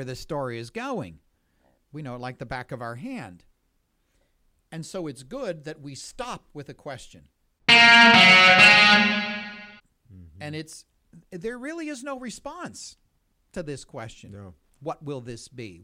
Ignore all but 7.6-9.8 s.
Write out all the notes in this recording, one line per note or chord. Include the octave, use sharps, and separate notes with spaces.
A#3
F#3
G#3